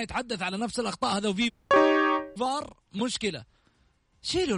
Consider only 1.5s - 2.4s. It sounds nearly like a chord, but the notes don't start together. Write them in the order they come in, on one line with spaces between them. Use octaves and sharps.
C#5 G4 D#4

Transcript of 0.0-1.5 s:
يتحدث على نفس الأخطاء هذا وفي